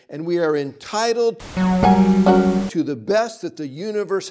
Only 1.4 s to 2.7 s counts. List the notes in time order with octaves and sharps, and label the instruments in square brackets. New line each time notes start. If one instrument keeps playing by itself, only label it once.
[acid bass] F#3
[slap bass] G3 [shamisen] A#4 F#5 G#5
[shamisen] C#4 F#4 A#4